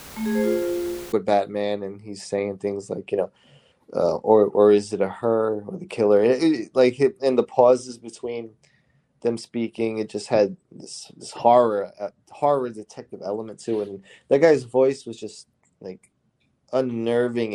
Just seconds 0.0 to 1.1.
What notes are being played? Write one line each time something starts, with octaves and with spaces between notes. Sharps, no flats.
A3
G#4
C5
F4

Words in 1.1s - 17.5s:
with Batman, and he's saying things like, you know, uh, or or is it a her or the killer? It, it, like it, and the pauses between them speaking, it just had this this horror uh, horror detective element to it. And that guy's voice was just like unnerving